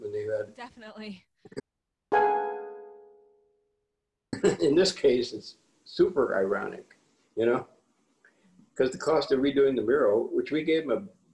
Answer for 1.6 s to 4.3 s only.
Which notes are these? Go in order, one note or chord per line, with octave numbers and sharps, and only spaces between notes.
G#4 A4 B4 F5 F#5 G#5